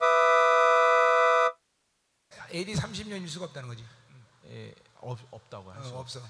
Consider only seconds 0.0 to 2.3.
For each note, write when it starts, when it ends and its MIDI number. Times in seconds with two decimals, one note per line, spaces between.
0.01 1.47 71
0.01 1.47 76
0.01 1.47 86
0.01 1.47 87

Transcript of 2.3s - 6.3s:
AD 30년일 수가 없다는 거지. Eh, 없- 없다고요. 어, 없어.